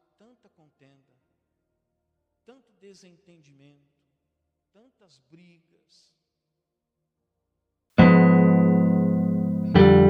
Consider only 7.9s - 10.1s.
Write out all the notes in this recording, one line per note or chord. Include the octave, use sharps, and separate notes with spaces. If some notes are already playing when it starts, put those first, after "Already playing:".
G#2 F3 G#3 B3
F2 D3 G3